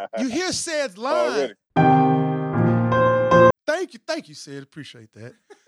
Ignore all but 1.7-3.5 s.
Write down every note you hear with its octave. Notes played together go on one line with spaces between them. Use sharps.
C3 D#3 G5
A#2 F3
C5
A#2 F3 C5